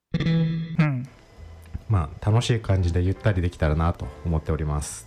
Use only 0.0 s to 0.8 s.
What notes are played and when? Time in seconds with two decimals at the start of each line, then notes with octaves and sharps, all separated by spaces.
0.14 E3
0.20 D3
0.26 E3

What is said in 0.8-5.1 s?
うんまあ楽しい感じでゆったりできたらなと思っております。